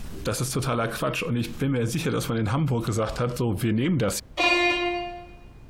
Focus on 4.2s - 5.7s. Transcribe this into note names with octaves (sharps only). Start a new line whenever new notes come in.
F4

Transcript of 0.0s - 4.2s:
das ist totaler Quatsch. Und ich bin mir sicher, dass man in Hamburg gesagt hat, so, wir nehmen das